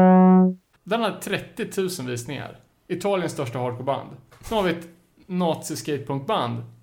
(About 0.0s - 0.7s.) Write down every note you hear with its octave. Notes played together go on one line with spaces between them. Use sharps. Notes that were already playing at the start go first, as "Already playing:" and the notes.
Already playing: F#3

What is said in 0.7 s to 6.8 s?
Den har 30 000 visningar. Italiens största hardcoreband. Sen har vi ett nazi-skatepunkband